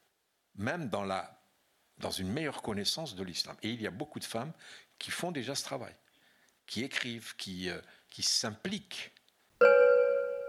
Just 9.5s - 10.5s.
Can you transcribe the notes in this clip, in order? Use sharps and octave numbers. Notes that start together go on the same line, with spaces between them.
B4 C#5 G#5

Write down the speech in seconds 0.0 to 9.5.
même dans, la, dans une meilleure connaissance de l'islam. Et il y a beaucoup de femmes qui font déjà ce travail, qui écrivent, qui, euh, qui s'impliquent